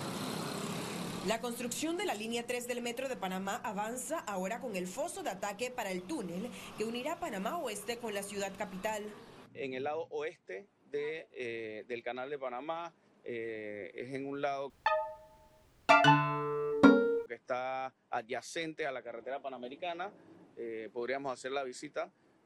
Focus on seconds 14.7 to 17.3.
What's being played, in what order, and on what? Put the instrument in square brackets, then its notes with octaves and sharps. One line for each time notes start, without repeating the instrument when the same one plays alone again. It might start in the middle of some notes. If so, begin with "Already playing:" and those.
[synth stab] D#5 A5
[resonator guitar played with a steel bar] E5 F5 A5 [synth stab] D6 F6
[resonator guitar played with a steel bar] D3 [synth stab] A5 F#6
[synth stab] G#3 B3 C#4 [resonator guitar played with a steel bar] A#4